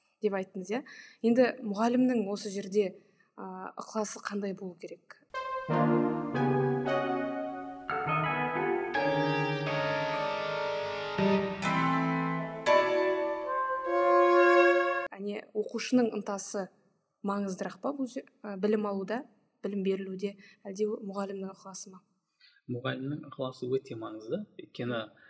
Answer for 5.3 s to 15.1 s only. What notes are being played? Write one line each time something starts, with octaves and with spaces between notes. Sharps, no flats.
C5
D#3 A#3 D4 D#4 F4
C#3 B3 G4 G#5
C#4 F#4 D#5 F#5
A4 F#5 F6
D#3 A4 D#5 E5
B3 G#5 B5
F4 G4 A4 F#5
D3 D#3 C#4 G4 G#4 A#4 G#5
G#3 A4 A#4 C#5 D#5
D5
G3 D#4 G4 D#5 A5
E3 A3 C4
E4 F#4 D5 A5
C5
F4 C#5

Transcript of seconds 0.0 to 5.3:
деп айттыңыз иә? Енді мұғалімнің осы жерде ә, ықыласы қандай болу керек?